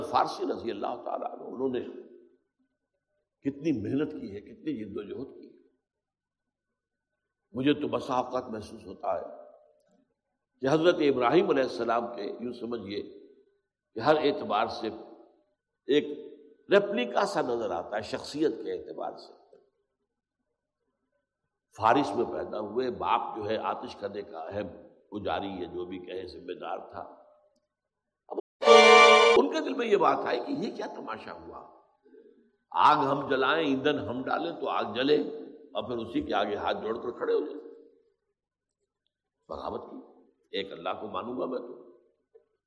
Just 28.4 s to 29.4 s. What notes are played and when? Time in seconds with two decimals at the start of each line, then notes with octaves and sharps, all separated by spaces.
28.63 A3 A#4 D5 F#5 C6 D6